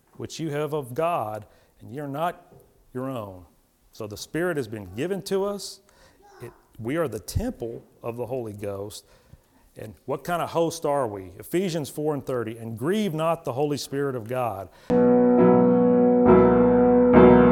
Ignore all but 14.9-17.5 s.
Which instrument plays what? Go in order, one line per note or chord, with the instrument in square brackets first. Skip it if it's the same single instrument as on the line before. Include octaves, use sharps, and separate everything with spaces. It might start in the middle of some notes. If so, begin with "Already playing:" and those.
Already playing: [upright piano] B2 F#3 C#4 E4 [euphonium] B3
[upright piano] B2 F#3 C#4 E4
C#2 B2 F#3 A#3 E4
C#2 B2 F#3 A#3 E4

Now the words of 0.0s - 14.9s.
which you have of God, and you're not your own? So the Spirit has been given to us. It, we are the temple of the Holy Ghost. And what kind of host are we? Ephesians 4 and 30. And grieve not the Holy Spirit of God,